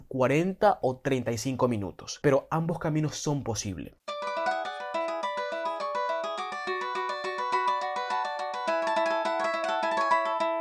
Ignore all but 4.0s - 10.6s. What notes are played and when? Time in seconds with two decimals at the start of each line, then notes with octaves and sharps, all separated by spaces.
4.08 D5 D6
4.22 B4 D6
4.37 E4
4.46 G#4 F#5
4.65 D5 F#5
4.80 B4
4.94 E4
5.08 G#4
5.23 D5 B5
5.37 B4
5.52 E4
5.65 G#4
5.80 D5 C#6
5.95 B4
6.09 E4
6.24 G#4
6.38 F#4 D6
6.52 D5
6.67 F#4
6.81 B4
6.95 F#4 D6
7.09 D5
7.24 F#4 C#6
7.38 B4
7.52 F#4 B5
7.68 D5
7.81 F#4
7.96 B4
8.10 F#4 A5
8.25 D5
8.39 F#4
8.54 B4
8.67 E4 G#5
8.82 C#5 A5
8.96 E4
9.06 A4 G#5
9.25 E4 F#5
9.40 C#5 E5
9.54 E4
9.64 A4 F#5
9.83 E4 G#5
9.91 A5
9.97 C#5 G#5
10.11 E4 B5
10.25 A4
10.40 E4